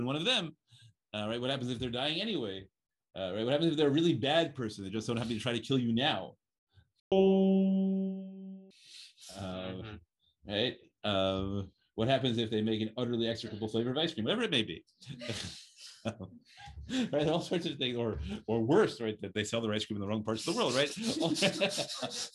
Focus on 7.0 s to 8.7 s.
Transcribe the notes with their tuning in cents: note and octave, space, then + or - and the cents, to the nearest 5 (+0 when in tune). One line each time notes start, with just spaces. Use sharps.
G3 -35